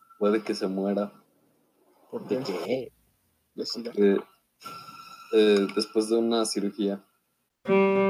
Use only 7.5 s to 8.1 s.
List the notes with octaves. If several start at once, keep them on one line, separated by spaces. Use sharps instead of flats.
G3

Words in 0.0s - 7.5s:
puede que se muera. ¿Por ¿De qué? eh, eh, después de una cirugía.